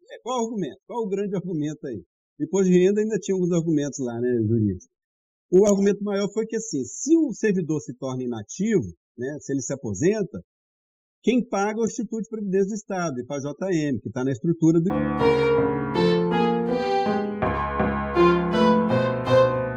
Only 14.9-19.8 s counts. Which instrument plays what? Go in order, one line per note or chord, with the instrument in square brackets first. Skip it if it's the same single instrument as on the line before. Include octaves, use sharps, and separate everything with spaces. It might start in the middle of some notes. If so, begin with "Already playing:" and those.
Already playing: [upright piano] D2 E3
[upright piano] C#3 [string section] A#4
[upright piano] C#3
[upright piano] F3 [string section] A4
[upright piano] A#3 [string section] G#4
[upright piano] B3 [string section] G4
[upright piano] G#3
C#2
C#2
[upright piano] F3 [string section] F4
[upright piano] A3 [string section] B4
[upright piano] B2 [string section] C5
[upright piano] B2 [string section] C5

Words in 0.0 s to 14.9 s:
É, qual o argumento? Qual o grande argumento aí? Depois de renda ainda tinha alguns argumentos lá, né, jurídicos. O argumento maior foi que, assim, se o servidor se torna inativo, né, se ele se aposenta, quem paga é o Instituto de Previdência do Estado, IPAJM, que está na estrutura do